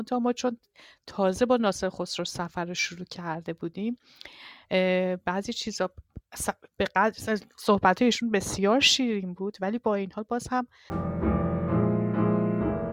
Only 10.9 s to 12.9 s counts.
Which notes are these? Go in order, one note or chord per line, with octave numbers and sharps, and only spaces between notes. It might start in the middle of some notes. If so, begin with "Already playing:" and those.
Already playing: F1 F2 E3 G3
F1 F2 E3 G3
A#2 F3 G#3 E4
A#2 F3 G#3 E4
F1 E2 E3 A#3 E4